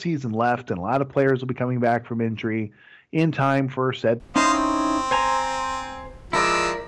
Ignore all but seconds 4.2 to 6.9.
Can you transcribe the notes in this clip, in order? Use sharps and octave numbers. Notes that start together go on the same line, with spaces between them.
C#4 D#4 E4 C5 D#5 F5
C4
C5 G#5 A#5
F3 G#3 E4 A#4 D5 E6